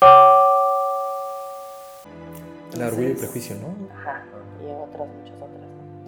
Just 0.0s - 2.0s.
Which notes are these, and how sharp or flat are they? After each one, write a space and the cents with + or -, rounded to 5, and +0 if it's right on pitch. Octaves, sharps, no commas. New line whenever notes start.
C#5 +0 F#5 +45 D6 +0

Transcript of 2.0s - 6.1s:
El orgullo y prejuicio, ¿no? Ajá, y otras, muchas otras, ¿no?